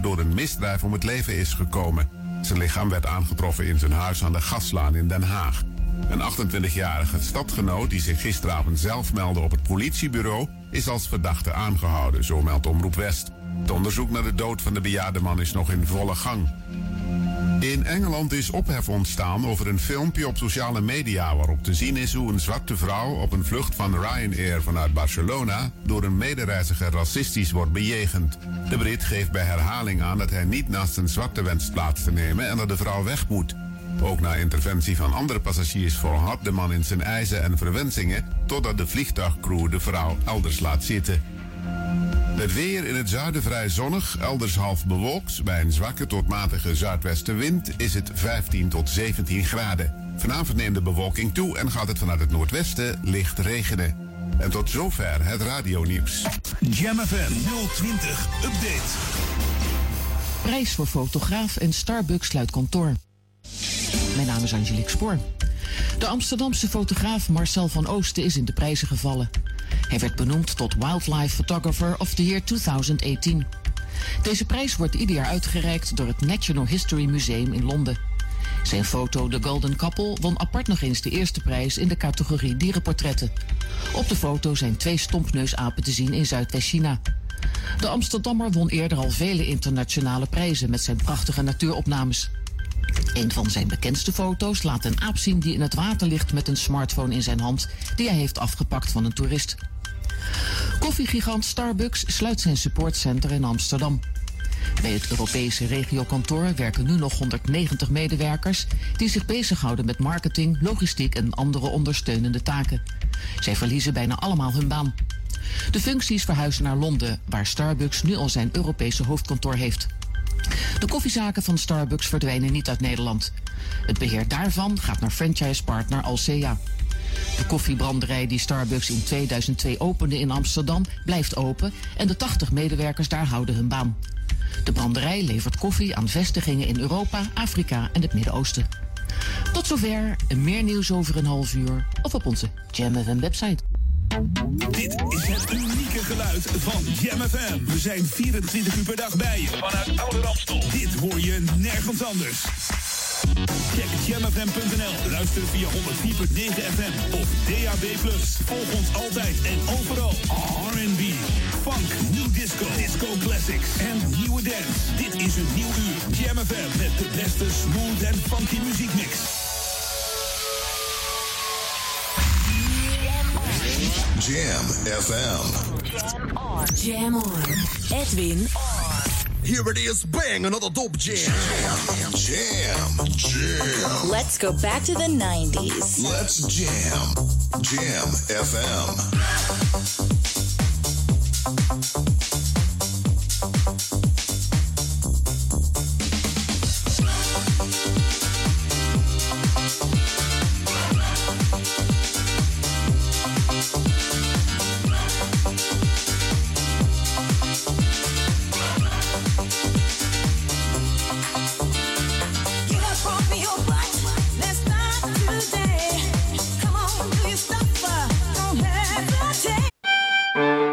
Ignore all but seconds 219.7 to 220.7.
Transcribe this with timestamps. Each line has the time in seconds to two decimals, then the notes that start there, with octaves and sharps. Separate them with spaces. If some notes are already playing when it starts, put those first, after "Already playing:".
219.85 G5
220.36 D3